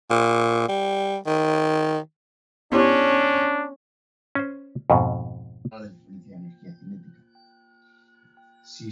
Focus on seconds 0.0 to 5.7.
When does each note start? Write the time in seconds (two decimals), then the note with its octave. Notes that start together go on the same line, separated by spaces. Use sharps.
0.10 A#2
0.68 G3
1.26 D#3
2.72 B3 C#4 D4 E4 G4
4.35 C#4 C5
4.90 F2 G#2 B2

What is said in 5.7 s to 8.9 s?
a la diferencia de energía cinética. Si